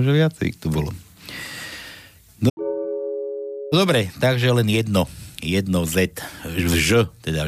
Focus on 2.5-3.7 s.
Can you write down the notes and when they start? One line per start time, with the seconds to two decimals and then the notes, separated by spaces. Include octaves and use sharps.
2.57 E4 G#4 C#5